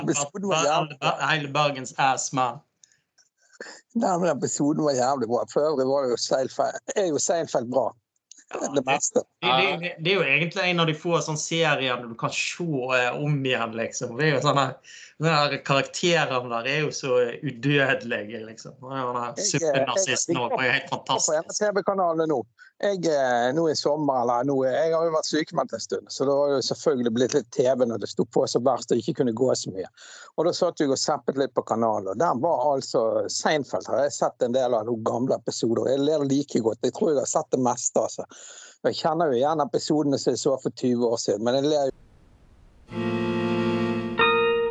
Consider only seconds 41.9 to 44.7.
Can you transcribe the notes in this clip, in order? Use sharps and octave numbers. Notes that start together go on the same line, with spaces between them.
A2 F3 A#3
A#4 D#6